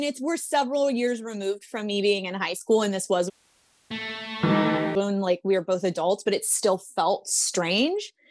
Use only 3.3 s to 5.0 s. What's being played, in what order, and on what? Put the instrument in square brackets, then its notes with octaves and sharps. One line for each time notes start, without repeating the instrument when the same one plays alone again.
[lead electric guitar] A3
[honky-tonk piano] E3 [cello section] D#4 G4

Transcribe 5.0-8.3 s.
when like we were both adults, but it still felt strange